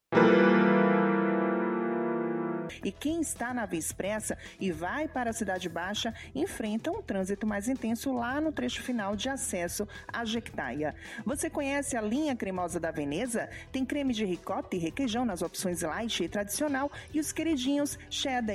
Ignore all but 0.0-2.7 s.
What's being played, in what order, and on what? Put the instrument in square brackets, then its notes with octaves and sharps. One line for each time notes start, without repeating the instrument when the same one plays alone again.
[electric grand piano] E3 F3 G3 A#3 A4 B4